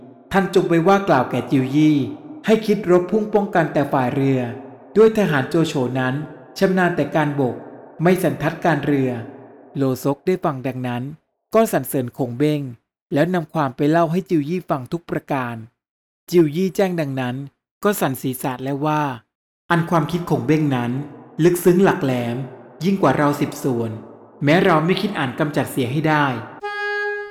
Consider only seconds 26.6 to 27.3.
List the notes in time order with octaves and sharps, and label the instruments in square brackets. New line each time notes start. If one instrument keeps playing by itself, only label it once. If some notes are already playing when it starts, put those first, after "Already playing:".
[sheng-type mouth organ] G#4